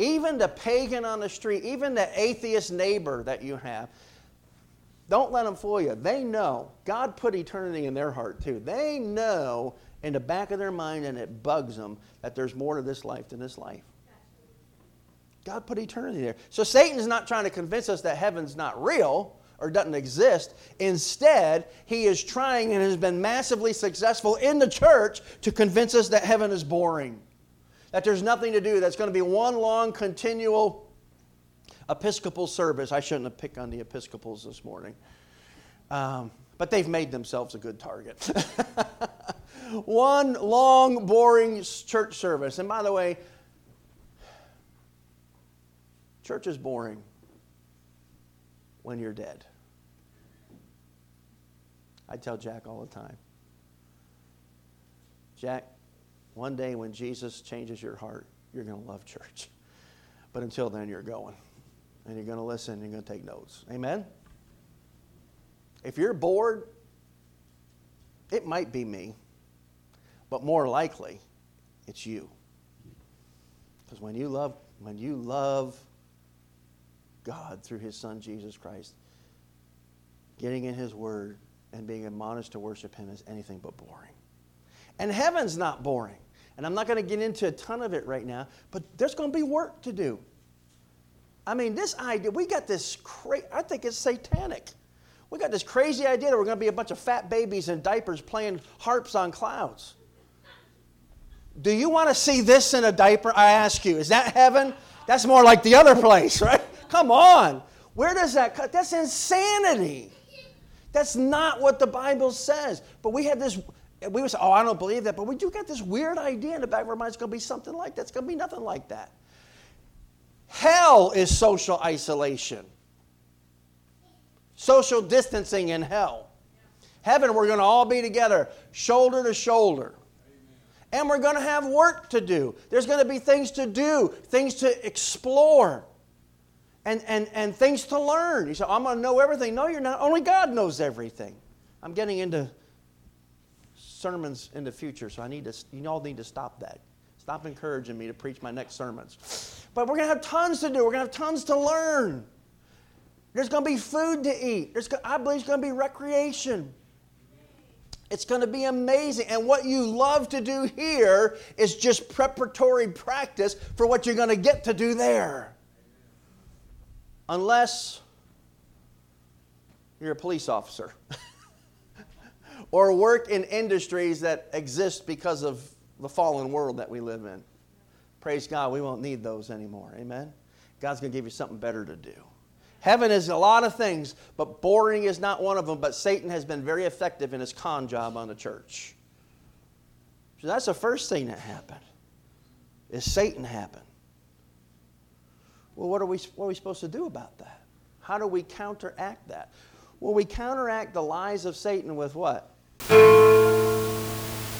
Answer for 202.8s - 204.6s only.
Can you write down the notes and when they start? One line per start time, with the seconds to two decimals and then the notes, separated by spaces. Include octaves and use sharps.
202.89 A2 A3 F4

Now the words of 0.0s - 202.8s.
Even the pagan on the street, even the atheist neighbor that you have, don't let them fool you. They know. God put eternity in their heart too. They know in the back of their mind, and it bugs them, that there's more to this life than this life. God put eternity there. So Satan's not trying to convince us that heaven's not real or doesn't exist. Instead, he is trying and has been massively successful in the church to convince us that heaven is boring, that there's nothing to do, that's going to be one long, continual Episcopal service. I shouldn't have picked on the Episcopals this morning. Um, but they've made themselves a good target. One long, boring church service. And by the way, church is boring when you're dead. I tell Jack all the time Jack, one day when Jesus changes your heart, you're going to love church. But until then, you're going. And you're going to listen and you're going to take notes. Amen? If you're bored, it might be me, but more likely, it's you. Because when you love, when you love God through His Son Jesus Christ, getting in His Word and being admonished to worship Him is anything but boring. And heaven's not boring. And I'm not going to get into a ton of it right now, but there's going to be work to do. I mean, this idea, we got this crazy, I think it's satanic. We got this crazy idea that we're going to be a bunch of fat babies in diapers playing harps on clouds. Do you want to see this in a diaper? I ask you. Is that heaven? That's more like the other place, right? Come on. Where does that cut? That's insanity. That's not what the Bible says. But we had this we would say, oh, I don't believe that. But we do get this weird idea in the back of our mind it's going to be something like that. It's going to be nothing like that. Hell is social isolation, social distancing in hell. Heaven, we're going to all be together, shoulder to shoulder. And we're going to have work to do. There's going to be things to do, things to explore, and, and, and things to learn. You say, I'm going to know everything. No, you're not. Only God knows everything. I'm getting into sermons in the future, so I need to, you all need to stop that. Stop encouraging me to preach my next sermons. But we're going to have tons to do. We're going to have tons to learn. There's going to be food to eat. There's, I believe there's going to be recreation. It's going to be amazing. And what you love to do here is just preparatory practice for what you're going to get to do there. Unless you're a police officer. or work in industries that exist because of the fallen world that we live in. Praise God, we won't need those anymore. Amen? God's going to give you something better to do. Heaven is a lot of things, but boring is not one of them. But Satan has been very effective in his con job on the church. So that's the first thing that happened. Is Satan happened? Well, what are we what are we supposed to do about that? How do we counteract that? Well, we counteract the lies of Satan with what?